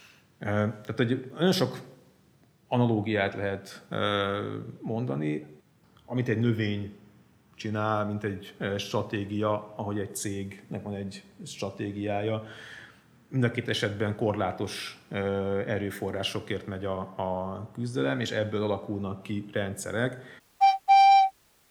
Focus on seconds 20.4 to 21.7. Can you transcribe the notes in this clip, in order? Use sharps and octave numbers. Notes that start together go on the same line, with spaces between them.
G5
G5